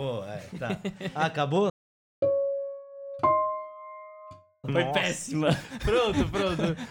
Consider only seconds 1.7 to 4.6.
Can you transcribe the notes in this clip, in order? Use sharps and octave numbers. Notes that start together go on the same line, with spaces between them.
C#5
D#5 C6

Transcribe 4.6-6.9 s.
Foi Nossa. péssima. pronto, pronto.